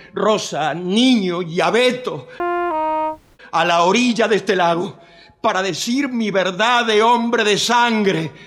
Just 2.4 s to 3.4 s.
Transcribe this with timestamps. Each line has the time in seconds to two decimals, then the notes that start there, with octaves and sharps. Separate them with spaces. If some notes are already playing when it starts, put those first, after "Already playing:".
Already playing: F4
2.71 D#4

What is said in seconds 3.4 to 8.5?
a la orilla de este lago para decir mi verdad de hombre de sangre,